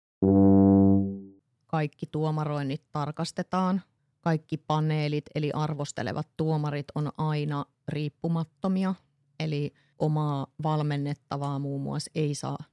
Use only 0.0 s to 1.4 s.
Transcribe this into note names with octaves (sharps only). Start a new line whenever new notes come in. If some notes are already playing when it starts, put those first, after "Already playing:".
G2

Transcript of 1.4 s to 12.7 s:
kaikki tuomaroinnit tarkastetaan. Kaikki paneelit eli arvostelevat tuomarit on aina riippumattomia. Eli omaa valmennettavaa muun muassa ei saa